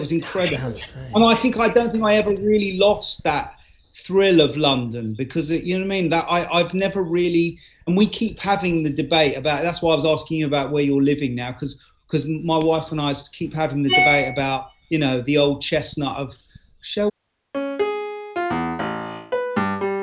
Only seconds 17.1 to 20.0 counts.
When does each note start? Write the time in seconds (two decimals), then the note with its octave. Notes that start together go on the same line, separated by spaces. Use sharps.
17.55 C#4
17.79 G#4
18.36 F4
18.50 E2
18.79 A1
19.32 B4
19.56 G2
19.81 G3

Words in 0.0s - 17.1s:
was incredible. And I think I don't think I ever really lost that thrill of London because it, you know what I mean. That I I've never really, and we keep having the debate about. That's why I was asking you about where you're living now because because my wife and I keep having the debate about you know the old chestnut of shall